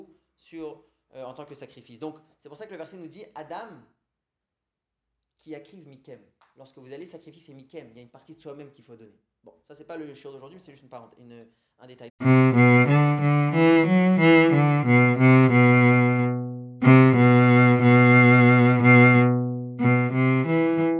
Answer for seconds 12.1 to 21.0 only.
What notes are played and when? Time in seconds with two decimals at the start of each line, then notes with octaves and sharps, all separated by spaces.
12.22 C3
12.55 B2
12.88 D3
13.21 D3
13.54 E3
13.87 F#3
14.20 E3
14.54 D3
14.86 B2
15.19 C3
15.52 B2
16.83 C3
17.17 B2
17.83 B2
18.82 B2
19.80 B2
20.13 C3
20.47 E3